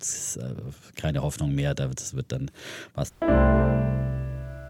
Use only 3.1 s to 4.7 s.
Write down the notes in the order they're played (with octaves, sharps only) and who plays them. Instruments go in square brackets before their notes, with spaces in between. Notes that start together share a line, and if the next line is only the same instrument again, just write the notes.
[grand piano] E4
[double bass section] C2 C3 A3 C4 [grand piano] D4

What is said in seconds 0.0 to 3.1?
es äh, keine Hoffnung mehr. Das wird dann, was